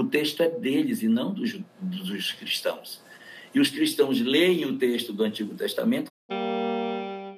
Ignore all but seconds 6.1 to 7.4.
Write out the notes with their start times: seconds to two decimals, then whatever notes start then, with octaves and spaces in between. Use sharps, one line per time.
6.31 G3 A#3